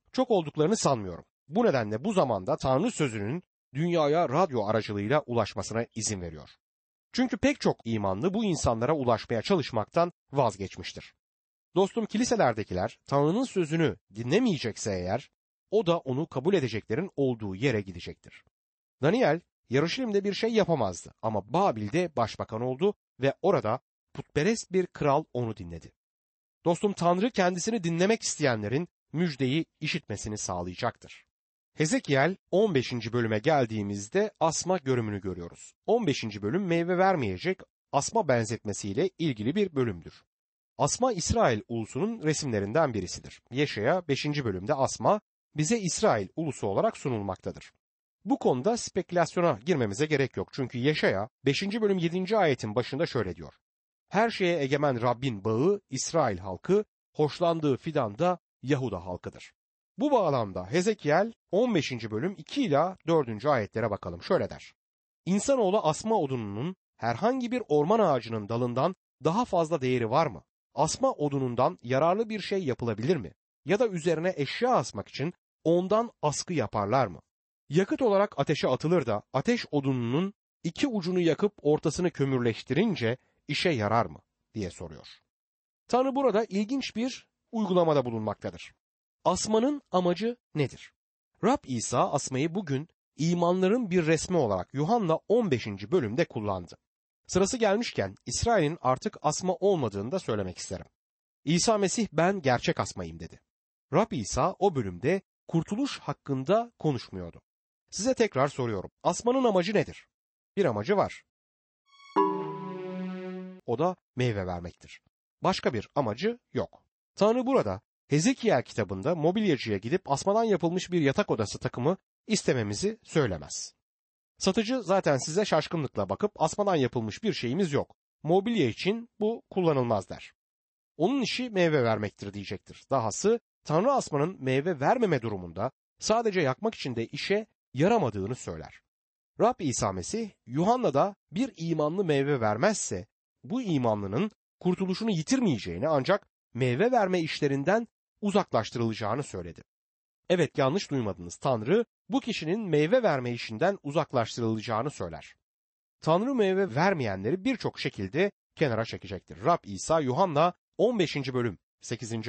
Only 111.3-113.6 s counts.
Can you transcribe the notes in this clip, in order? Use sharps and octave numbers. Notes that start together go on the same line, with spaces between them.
C#6
D#3 F#3 D#4 G4 B5
F#3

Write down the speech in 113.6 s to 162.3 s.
O da meyve vermektir. Başka bir amacı yok. Tanrı burada Hezekiel kitabında mobilyacıya gidip asmadan yapılmış bir yatak odası takımı istememizi söylemez. Satıcı zaten size şaşkınlıkla bakıp asmadan yapılmış bir şeyimiz yok. Mobilya için bu kullanılmaz der. Onun işi meyve vermektir diyecektir. Dahası Tanrı asmanın meyve vermeme durumunda sadece yakmak için de işe yaramadığını söyler. Rab İsa Mesih Yuhanna'da bir imanlı meyve vermezse bu imanlının kurtuluşunu yitirmeyeceğini ancak meyve verme işlerinden uzaklaştırılacağını söyledi. Evet yanlış duymadınız. Tanrı bu kişinin meyve verme işinden uzaklaştırılacağını söyler. Tanrı meyve vermeyenleri birçok şekilde kenara çekecektir. Rab İsa Yuhanna 15. bölüm 8.